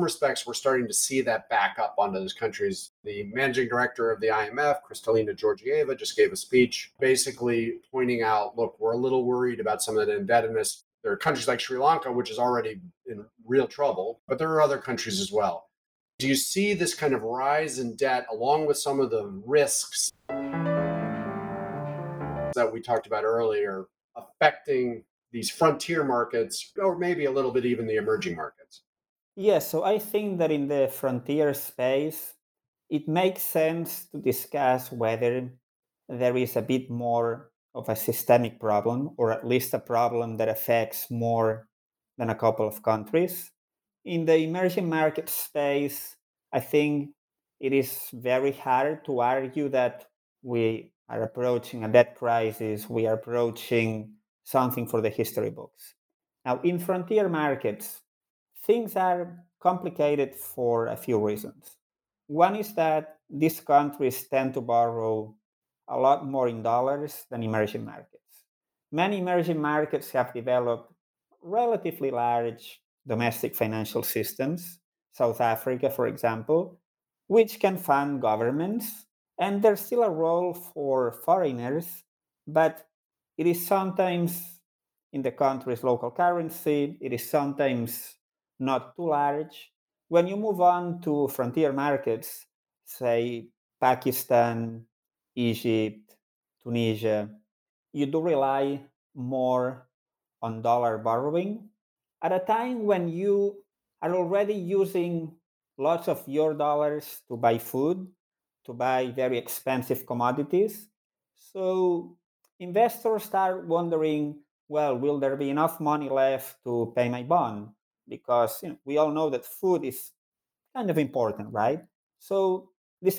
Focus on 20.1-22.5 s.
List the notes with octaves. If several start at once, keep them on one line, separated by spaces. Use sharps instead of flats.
C#3 E5
E3
D5
C#2
A2
G3
A#1
D3
F3
D2
D5